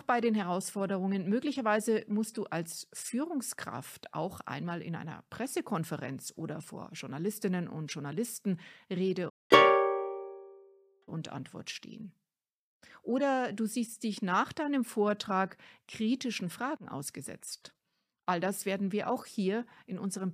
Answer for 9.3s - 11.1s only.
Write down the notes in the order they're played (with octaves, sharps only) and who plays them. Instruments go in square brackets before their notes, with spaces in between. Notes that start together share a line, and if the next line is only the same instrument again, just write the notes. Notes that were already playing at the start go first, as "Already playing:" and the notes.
[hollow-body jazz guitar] G4 A#4 C#5 D5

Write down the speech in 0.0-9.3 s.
bei den Herausforderungen. Möglicherweise musst du als Führungskraft auch einmal in einer Pressekonferenz oder vor Journalistinnen und Journalisten Rede